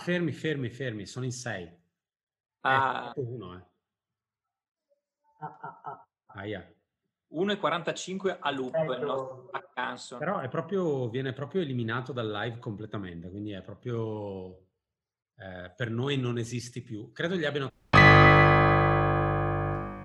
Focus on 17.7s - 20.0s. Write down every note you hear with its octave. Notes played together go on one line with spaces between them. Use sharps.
G1 D#6 B6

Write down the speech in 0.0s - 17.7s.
fermi, fermi, fermi, sono in sei. Ah. È uno, eh. Ah, ah, ah. Aia. 1,45 a loop Ecco. il nostro accanso. Però è proprio, viene proprio eliminato dal live completamente, quindi è proprio eh, per noi non esisti più. Credo gli abbiano